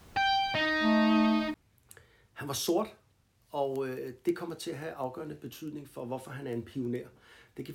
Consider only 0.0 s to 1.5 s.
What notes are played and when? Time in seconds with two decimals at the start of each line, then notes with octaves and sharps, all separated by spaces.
0.17 G5
0.55 D#4
0.83 A3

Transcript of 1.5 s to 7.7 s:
Han var sort, og øh, det kommer til at have afgørende betydning for, hvorfor han er en pioner. Det kan